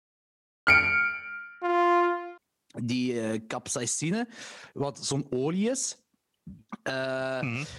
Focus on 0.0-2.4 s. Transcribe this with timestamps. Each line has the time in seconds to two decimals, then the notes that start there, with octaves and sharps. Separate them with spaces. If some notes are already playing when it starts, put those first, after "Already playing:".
0.67 F6 C#7 D7
1.63 F4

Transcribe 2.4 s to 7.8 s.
die eh capsaicine, wat zo'n olie is. Eh, Mhm.